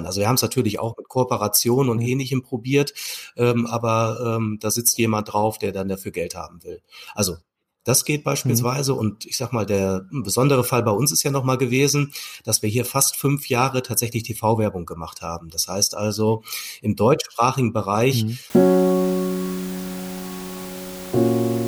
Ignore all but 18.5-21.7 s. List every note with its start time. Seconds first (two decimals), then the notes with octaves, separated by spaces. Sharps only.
18.55 F#3 C#4 F#4
21.13 A#2 A#3 C#4 F#4